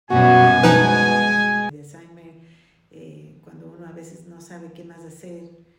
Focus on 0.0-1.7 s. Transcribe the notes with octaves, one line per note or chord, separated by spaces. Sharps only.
F#2 B2 G3 F#4 G#5
B2 F3 G#3 D#4 B4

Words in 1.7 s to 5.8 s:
de Alzheimer. Eh, cuando uno a veces no sabe qué más hacer,